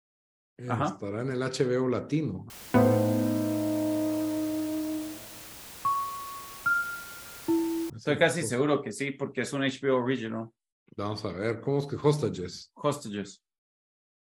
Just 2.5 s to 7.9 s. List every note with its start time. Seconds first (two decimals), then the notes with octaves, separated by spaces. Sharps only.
2.74 A2 B3 D#4 C5
5.85 C#6
6.66 F6
7.48 E4